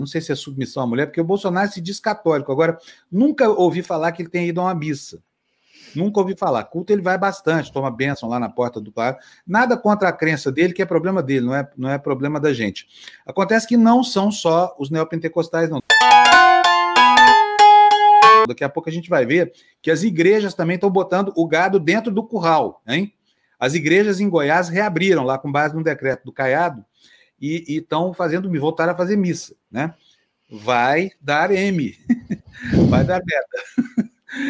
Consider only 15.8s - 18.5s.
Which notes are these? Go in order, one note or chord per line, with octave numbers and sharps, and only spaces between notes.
A5
B3
G#5
F5
F4 F#5
F4 A5
B3 G#5
A5
G#4
G#4
G#4
A3 A5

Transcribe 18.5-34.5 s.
Daqui a pouco a gente vai ver que as igrejas também estão botando o gado dentro do curral, hein? As igrejas em Goiás reabriram lá com base no decreto do Caiado e estão fazendo, voltaram a fazer missa, né? Vai dar M, vai dar merda.